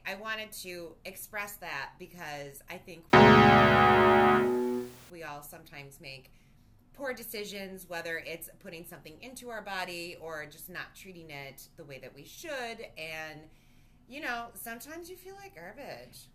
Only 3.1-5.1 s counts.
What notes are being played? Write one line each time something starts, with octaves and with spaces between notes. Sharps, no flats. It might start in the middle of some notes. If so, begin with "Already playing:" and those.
D2 G#2 B2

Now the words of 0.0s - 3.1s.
I wanted to express that because I think